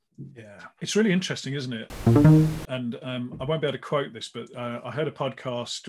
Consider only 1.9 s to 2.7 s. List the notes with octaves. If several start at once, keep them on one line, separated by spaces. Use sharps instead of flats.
A#2
D3
D#3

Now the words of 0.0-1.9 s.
Yeah, it's really interesting, isn't it?